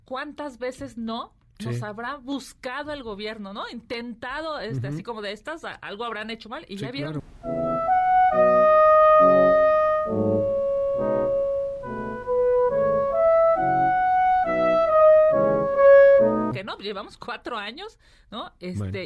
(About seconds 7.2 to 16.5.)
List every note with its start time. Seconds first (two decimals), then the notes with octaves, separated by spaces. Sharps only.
7.44 D#2 C#3 E3 B3 E5
7.88 F#5
8.32 B2 F#3 B3 D#5
9.19 C#3 F#3 C#4
10.07 G#2 F#3 A3 C#5
10.94 C#2 B2 G#3 D#4
11.82 C#2 B2 A3 B4
12.25 B4
12.69 G#2 D#3 A3 C#5
13.13 E5
13.56 C#3 F#3 C#4 E4 F#5
14.44 B2 F#3 B3 D#4 E5
14.88 D#5
15.31 D#2 C#3 E3 G#3 C#4 C#5
15.75 C#5
16.19 B2 A3 D#4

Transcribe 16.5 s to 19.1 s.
que no, llevamos cuatro años, ¿no? Este,